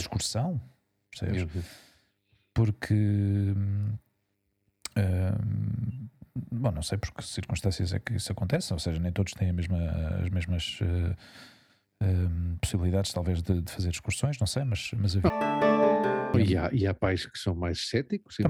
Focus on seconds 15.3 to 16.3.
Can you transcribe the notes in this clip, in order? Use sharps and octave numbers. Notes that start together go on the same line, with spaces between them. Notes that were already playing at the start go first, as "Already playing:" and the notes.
Already playing: A3 D5
D3 E5
A3 D5
G#3
C3